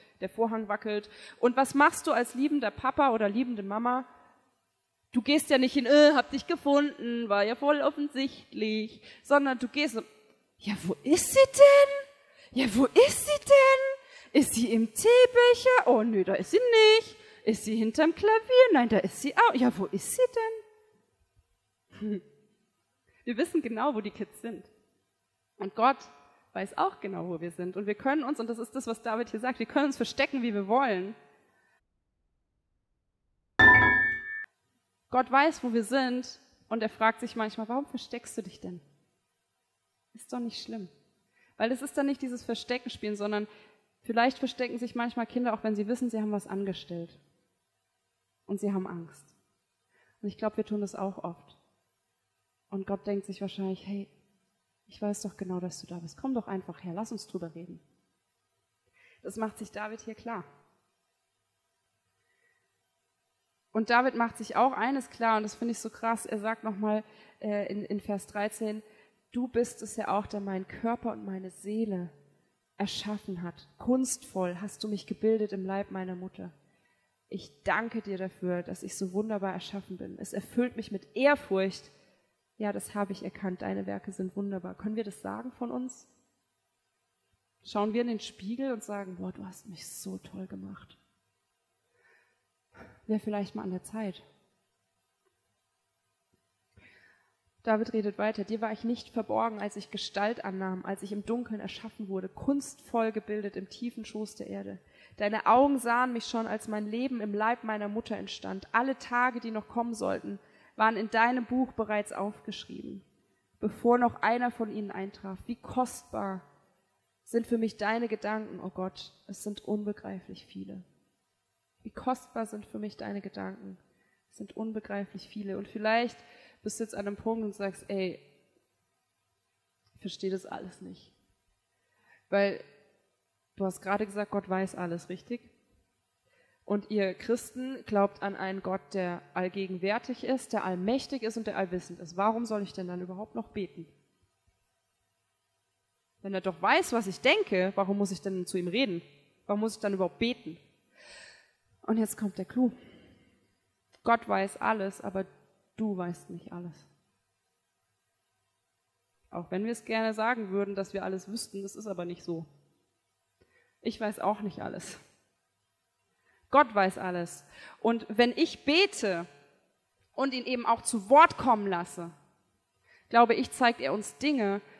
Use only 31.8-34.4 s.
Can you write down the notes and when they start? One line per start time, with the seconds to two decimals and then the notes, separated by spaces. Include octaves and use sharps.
33.59 A6
33.67 B5
33.74 C#7
33.82 G#6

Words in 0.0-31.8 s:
der Vorhang wackelt. Und was machst du als liebender Papa oder liebende Mama? Du gehst ja nicht hin, äh, hab dich gefunden, war ja voll offensichtlich, sondern du gehst ja, wo ist sie denn? Ja, wo ist sie denn? Ist sie im Teebecher? Oh nö, da ist sie nicht. Ist sie hinterm Klavier? Nein, da ist sie auch. Ja, wo ist sie denn? Wir wissen genau, wo die Kids sind. Und Gott weiß auch genau, wo wir sind. Und wir können uns, und das ist das, was David hier sagt, wir können uns verstecken, wie wir wollen.